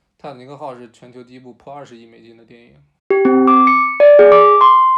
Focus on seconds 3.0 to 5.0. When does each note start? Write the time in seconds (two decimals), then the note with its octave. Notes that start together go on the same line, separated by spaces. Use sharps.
3.10 G4
3.25 C4
3.47 D6
3.67 C#7
4.00 D5
4.19 G#4
4.32 D6
4.61 C6